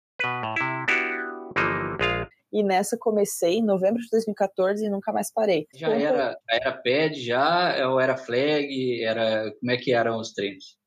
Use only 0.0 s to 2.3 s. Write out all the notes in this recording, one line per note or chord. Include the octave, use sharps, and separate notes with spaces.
B2 B4
A2
C3 E4
B3 D4 E4 F#4 G4
G1 E3 F3 A#3 D#4
A#1 G#3 F4 F5